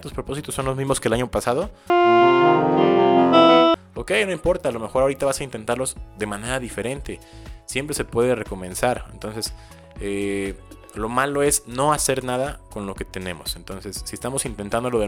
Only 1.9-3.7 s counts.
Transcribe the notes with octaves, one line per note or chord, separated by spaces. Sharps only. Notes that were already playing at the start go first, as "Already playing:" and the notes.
Already playing: F4
A#2
C3
D#3
F2
G3 F4
C3
F2
B3 E4
B3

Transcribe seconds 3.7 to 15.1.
ok, no importa, a lo mejor ahorita vas a intentarlos de manera diferente, siempre se puede recomenzar, entonces, eh, lo malo es no hacer nada con lo que tenemos, entonces, si estamos intentándolo de